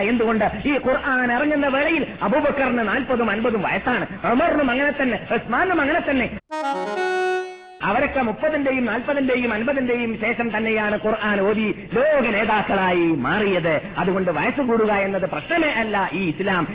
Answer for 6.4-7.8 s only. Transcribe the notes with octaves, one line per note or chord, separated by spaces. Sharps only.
D#4
C#4
F#3
G#3
F#4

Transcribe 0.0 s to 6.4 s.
എന്തുകൊണ്ട്? ഈ ഖുർആൻ ഇറങ്ങുന്ന വേളയിൽ അബൂബക്കറിന് നാൽപ്പതും അൻപതും വയസ്സാണ്. അമറിനും അങ്ങനെ തന്നെ ഉസ്മാനും അങ്ങനെ തന്നെ.